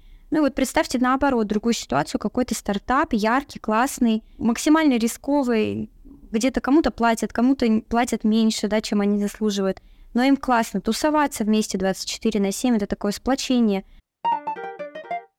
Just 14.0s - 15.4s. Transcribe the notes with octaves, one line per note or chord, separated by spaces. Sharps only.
A#5
D4 A5
A5
G4 A#4
G5
D4 D5
D#5
G4 A#4
F5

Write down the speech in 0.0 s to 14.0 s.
Ну и вот представьте наоборот другую ситуацию, какой-то стартап, яркий, классный, максимально рисковый, где-то кому-то платят, кому-то платят меньше, да, чем они заслуживают. Но им классно тусоваться вместе 24 на 7, это такое сплочение.